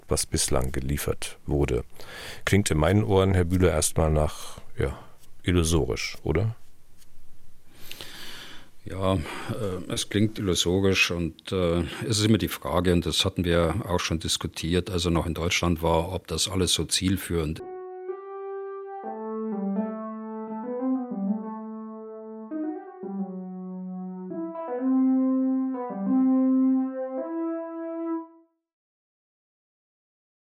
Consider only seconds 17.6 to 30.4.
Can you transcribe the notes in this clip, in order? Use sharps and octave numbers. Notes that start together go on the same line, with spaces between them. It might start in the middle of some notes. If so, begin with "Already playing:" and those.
Already playing: F#4
G4
A3
G3
A3
A3
B3
C4
B3
G3
A3
A3
D#4
F#4
G4
F#4
G3
F#3
E4
E4
B3
C4
B3
G3
C4
E4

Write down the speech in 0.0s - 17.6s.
was bislang geliefert wurde. Klingt in meinen Ohren, Herr Bühler, erstmal nach, ja, illusorisch, oder? Ja, äh, es klingt illusorisch und äh, es ist immer die Frage, und das hatten wir auch schon diskutiert, als er noch in Deutschland war, ob das alles so zielführend